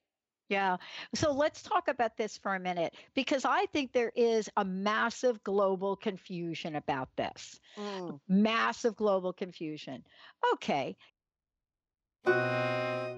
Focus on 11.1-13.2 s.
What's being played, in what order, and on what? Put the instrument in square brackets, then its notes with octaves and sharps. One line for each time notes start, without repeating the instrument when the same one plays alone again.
[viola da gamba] B2 [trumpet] C4 [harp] F#4 [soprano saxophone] D#5